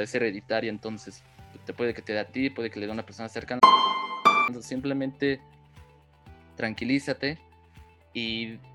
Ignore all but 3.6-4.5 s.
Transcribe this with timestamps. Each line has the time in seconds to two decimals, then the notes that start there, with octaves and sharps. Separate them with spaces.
3.63 C6
4.25 D6